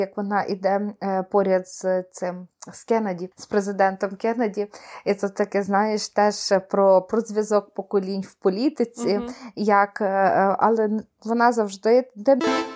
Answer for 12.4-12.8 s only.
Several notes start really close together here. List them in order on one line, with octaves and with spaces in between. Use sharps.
E4 A4 C4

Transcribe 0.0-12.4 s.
як вона йде е, поряд з цим з Кеннеді, з президентом Кеннеді. І це таке, знаєш, теж про про зв'язок поколінь в політиці. Uh-huh. як, е, е, Але вона завжди, тим